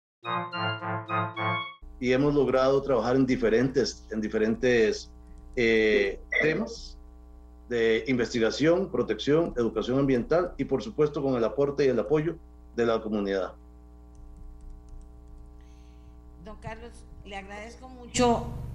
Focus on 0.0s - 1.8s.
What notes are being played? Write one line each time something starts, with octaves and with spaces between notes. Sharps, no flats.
A#2 F3 D#6
A2 F3 F6
A2 F3
A2 F3 D#6
A2 F3 C#6